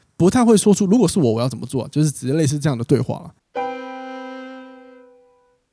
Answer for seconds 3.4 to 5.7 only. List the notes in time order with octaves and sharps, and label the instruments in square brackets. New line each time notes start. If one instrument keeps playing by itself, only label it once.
[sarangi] C4 [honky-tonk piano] B4 G5